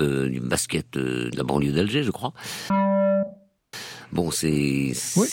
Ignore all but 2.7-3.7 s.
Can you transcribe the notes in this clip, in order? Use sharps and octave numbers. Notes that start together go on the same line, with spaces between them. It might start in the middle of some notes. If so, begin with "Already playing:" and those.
Already playing: G3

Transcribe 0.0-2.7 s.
euh, du basket euh, de la banlieue d'Alger, je crois.